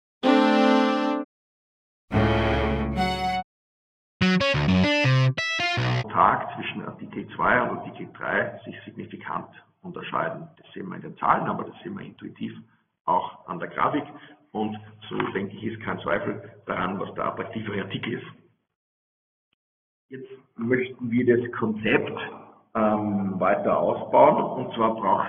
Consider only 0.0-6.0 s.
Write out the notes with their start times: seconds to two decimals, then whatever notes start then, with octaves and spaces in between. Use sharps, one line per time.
0.23 A3 C4 D4
2.11 C#2 A2 C#3
2.93 F#3 F#5
4.22 F#3
4.41 C#4
4.54 D2
4.68 F#2
4.84 D4
5.05 C3
5.39 E5
5.60 F4
5.78 B1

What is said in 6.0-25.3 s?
Tag zwischen Artikel 2 und Artikel 3 sich signifikant unterscheiden. Das sehen wir in den Zahlen, aber das sehen wir intuitiv auch an der Grafik. Und so denke ich, ist kein Zweifel daran, was der attraktivere Artikel ist. Jetzt möchten wir das Konzept ähm, weiter ausbauen. Und zwar braucht